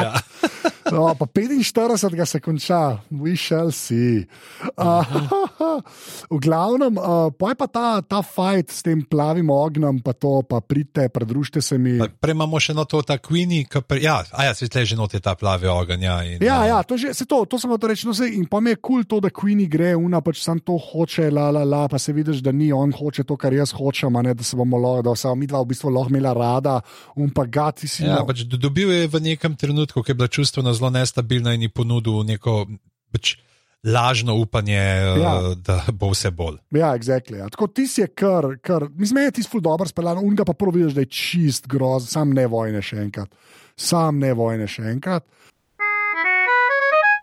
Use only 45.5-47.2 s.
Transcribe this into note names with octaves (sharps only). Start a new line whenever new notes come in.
G#4
E4
F#4
B4
C#5
C#5
D#5
G#5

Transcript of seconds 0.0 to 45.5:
Ja. No, pa 45 ga se konča, we shall see. Uh, v glavnem, uh, pa je pa ta, ta fight s tem plavim ognjem, pa to, pa pridite, pridružite se mi. Imamo še no to, ta Queenie, ki pre, ja, a ja, se tle že noti ta plavi ogenj. Ja, in, Ja, uh, ja, to, že, se to, to sem hotel reči. No, se, in pa mi je kul cool to, da Queenie gre, una pač sam to hoče, la, la, la, pa se vidiš, da ni on hoče to, kar jaz hočem, ne, da se bomo lahko, da se mi dva v bistvu lahko imela rada, un pa gati si. Ja, no. pač do- dobil je v nekem trenutku, ki je bila čustveno zelo nestabilna in ji ponudil neko pač, lažno upanje, ja. Ja. da bo vse bolj. Ja, exactly, ja. Tako ti je kar, kar mislim, je ti ful dobro speljan, un ga pa prvo vidiš, da je čist groz, sam ne vojne še enkrat, sam ne vojne še enkrat.